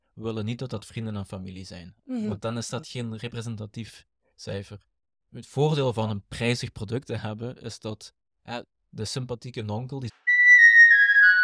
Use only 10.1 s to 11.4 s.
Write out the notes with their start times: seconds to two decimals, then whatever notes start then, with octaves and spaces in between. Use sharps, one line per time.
10.27 B6
10.58 A#6
10.91 G#6
11.22 F#6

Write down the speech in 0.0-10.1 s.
we willen niet dat dat vrienden en familie zijn. Mhm. Want dan is dat geen representatief cijfer. Het voordeel van een prijzig product te hebben, is dat hè, de sympathieke nonkel die